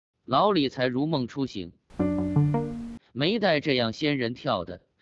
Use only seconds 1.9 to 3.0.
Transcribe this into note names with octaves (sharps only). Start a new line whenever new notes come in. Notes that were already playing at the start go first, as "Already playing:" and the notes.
F#2 D4
F#2
D3
A#3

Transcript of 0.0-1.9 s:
老李才如梦初醒，